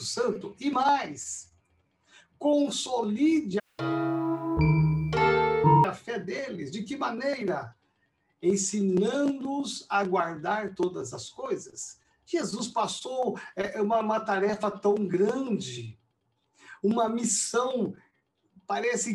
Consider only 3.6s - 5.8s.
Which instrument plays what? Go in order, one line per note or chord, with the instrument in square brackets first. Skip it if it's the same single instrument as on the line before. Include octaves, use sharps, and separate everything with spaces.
[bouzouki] C#3 [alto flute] E4
[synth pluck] D2 D#3 D7
[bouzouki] A#3 A4 [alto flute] G4
[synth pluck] D3 E3 [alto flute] A#5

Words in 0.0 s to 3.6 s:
Santo, e mais, consolide